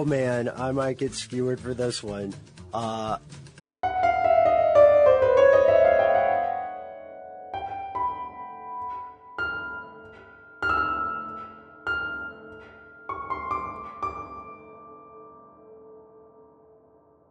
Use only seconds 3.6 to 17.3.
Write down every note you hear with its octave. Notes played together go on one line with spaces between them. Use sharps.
F#5
F5
E5
D#5
D5
C5
B4
C#5
D#5
E5
F5
G5
F#5
G5
B5
F6
F6
E6
F6
F6
C#6
C6
D6
D6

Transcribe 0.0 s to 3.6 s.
man, I might get skewered for this one. Uh,